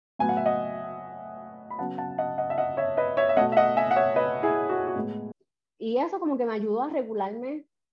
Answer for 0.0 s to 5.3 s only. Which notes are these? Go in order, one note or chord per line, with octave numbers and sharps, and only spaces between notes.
A2 F#3 B3 G#5
F#5
E5
D#5 F#5
B5
C#3 F#3 B3 F#5 A5
F#5 A5
D#5 F#5
D#5 F#5
E5
D#5 F#5
C#5 E5
B4 D#5
C#5 E5
E5
B2 A3 D#5 F#5
E5
D#5 F#5
E5 G#5
F#5
C#5 E5
B4 D#5
E4 G#4
F#4
G#4
F#4
A2 G#3 B3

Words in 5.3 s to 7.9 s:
Y eso como que me ayudó a regularme